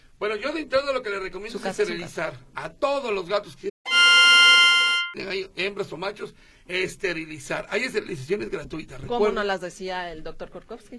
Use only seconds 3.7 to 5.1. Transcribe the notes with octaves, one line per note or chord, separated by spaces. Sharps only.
C6 F6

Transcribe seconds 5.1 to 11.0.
tienen ahí, hembras o machos, esterilizar. Hay esterilizaciones gratuitas. ¿Cómo no las decía el doctor Korkowski?